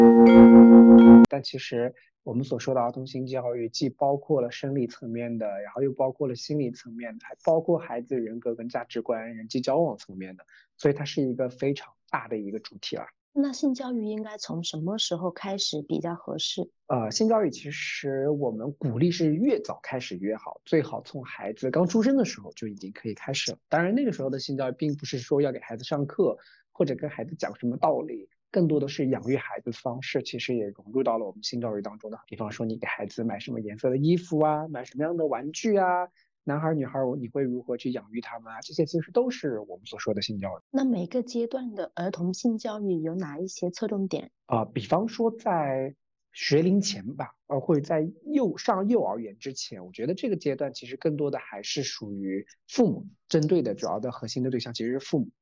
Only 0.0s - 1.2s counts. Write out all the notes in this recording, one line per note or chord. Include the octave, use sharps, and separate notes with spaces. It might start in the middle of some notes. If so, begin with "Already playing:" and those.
Already playing: A#3 F4 A#4 G5
A#3 F4 C5
A#3 F4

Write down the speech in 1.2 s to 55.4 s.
但其实我们所说的儿童性教育，既包括了生理层面的，然后又包括了心理层面的，还包括孩子人格跟价值观、人际交往层面的，所以它是一个非常大的一个主题了。那性教育应该从什么时候开始比较合适？呃，性教育其实我们鼓励是越早开始越好，最好从孩子刚出生的时候就已经可以开始了。当然，那个时候的性教育并不是说要给孩子上课，或者跟孩子讲什么道理，更多的是养育孩子的方式，其实也融入到了我们性教育当中的。比方说，你给孩子买什么颜色的衣服啊，买什么样的玩具啊，男孩女孩你会如何去养育他们啊？这些其实都是我们所说的性教育。那每个阶段的儿童性教育有哪一些侧重点啊？比方说在。学龄前吧，呃，或者在幼上幼儿园之前，我觉得这个阶段其实更多的还是属于父母针对的，主要的核心的对象其实是父母。